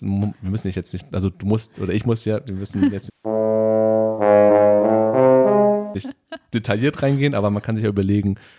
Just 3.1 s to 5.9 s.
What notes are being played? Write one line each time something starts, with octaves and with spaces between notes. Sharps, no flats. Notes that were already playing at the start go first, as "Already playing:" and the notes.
A2
G#2
G#2
A2
C3
G#3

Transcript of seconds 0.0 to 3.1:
Wir müssen nicht jetzt nicht, also du musst oder ich muss ja, wir müssen jetzt